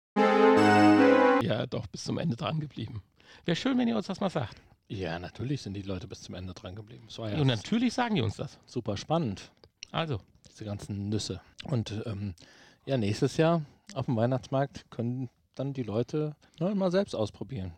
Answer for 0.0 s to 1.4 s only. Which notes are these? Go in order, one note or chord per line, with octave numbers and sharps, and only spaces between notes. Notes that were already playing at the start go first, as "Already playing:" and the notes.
G#3 C4 G#4 A4
G#2 G#3 D#4 F#5 E7
C4 C#4 B4